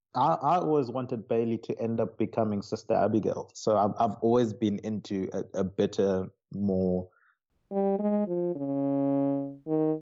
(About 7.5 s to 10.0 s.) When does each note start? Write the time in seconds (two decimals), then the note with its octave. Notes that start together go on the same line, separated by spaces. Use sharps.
7.71 G3
7.99 G#3
8.27 F3
8.55 C#3
9.67 D#3